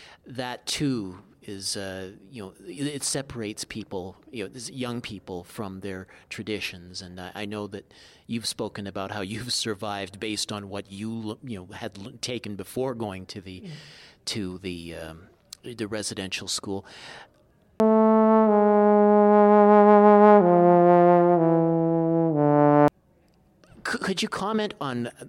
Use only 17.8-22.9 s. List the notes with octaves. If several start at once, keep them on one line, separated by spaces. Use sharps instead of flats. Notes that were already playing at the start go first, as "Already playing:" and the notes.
Already playing: A3
G#3
F3
E3
D3